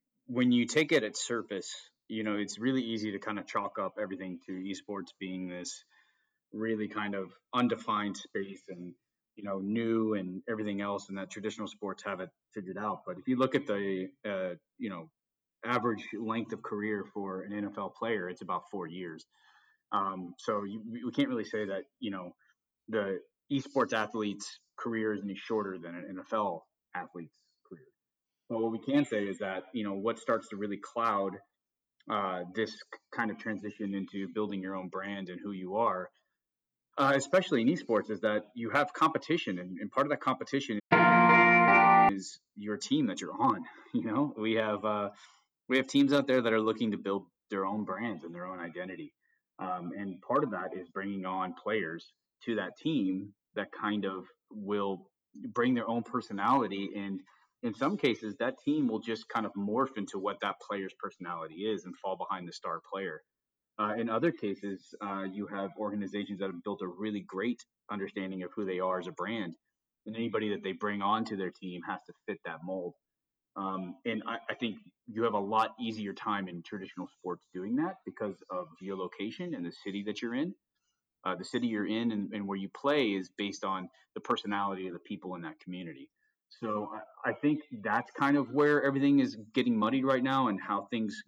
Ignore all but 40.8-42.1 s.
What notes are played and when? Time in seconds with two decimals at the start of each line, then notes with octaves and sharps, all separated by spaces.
40.92 F3 A#3 F4 A#4
41.29 F4 A#4
41.68 D4 G4